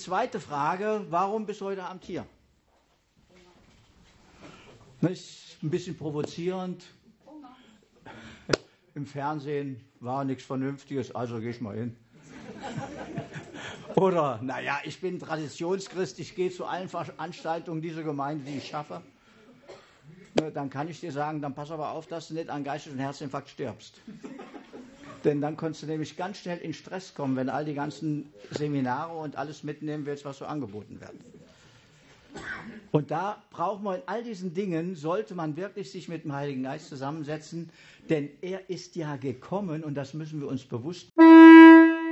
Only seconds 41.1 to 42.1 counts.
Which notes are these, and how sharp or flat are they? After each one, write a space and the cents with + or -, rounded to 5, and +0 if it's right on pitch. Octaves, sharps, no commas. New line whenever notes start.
E4 -20